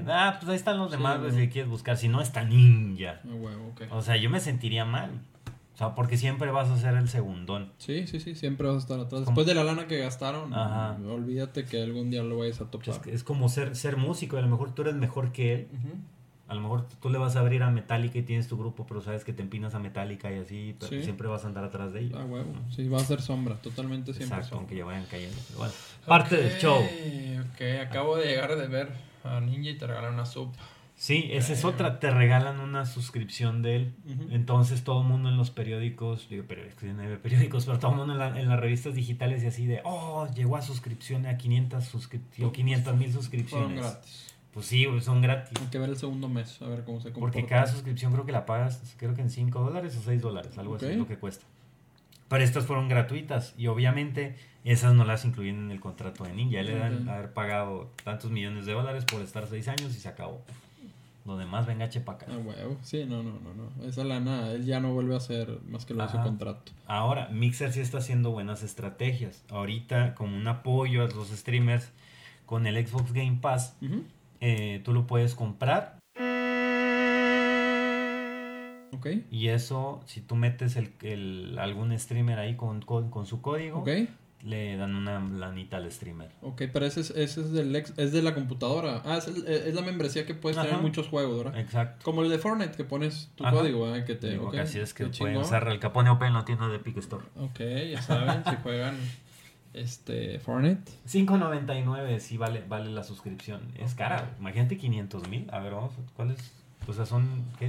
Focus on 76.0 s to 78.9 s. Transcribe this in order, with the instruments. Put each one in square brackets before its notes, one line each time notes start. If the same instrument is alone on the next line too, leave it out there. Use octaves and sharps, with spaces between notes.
[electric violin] B3 E5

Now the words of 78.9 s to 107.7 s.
Okay. Y eso, si tú metes el, el algún streamer ahí con, con, su código, okay le dan una lanita al streamer. Ok, pero ese es, ese es, del es de la computadora. Ah, es, es, la membresía que puedes tener muchos juegos, ¿verdad? Exacto. Como el de Fortnite, que pones tu código, ¿eh? Que te, así es que pueden usar el Capone Open en la tienda de Epic Store. Ok, ya saben, si juegan este Fortnite. 5.99 sí vale, vale la suscripción. Es cara. Imagínate 500 mil. A ver, vamos, ¿cuál es? O sea, son, ¿qué?